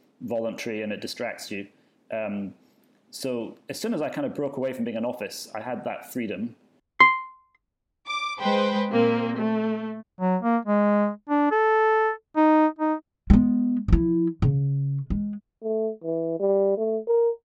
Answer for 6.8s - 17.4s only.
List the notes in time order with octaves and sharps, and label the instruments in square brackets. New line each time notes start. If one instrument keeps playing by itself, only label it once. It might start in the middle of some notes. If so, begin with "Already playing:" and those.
[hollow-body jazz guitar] C6
[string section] D6
G#3 B4 C5 G5
A#2 A#3 C4
A3
[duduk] F#3
A#3
G#3
D4
A4
D#4
D#4
[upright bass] G#3 B3
F3 E4
C#3
G#3
[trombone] A3
E3
G3
A3
A#4